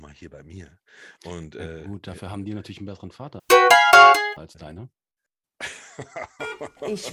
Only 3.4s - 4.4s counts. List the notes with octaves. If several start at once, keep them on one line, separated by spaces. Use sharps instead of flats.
F#4 B4 G5
F5 G#5 B5
F#4 G#4 C#5 F5
G#4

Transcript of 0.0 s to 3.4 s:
mal hier bei mir. Und, äh, gut, dafür haben die natürlich einen besseren Vater